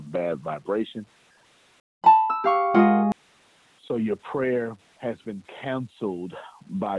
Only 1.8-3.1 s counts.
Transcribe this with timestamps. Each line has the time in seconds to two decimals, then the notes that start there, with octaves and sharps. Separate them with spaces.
2.04 A5 B5
2.30 E6
2.44 G4 F5 C#6
2.74 G#3 F4 A#4 D#5 F#5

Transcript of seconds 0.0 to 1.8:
bad vibration.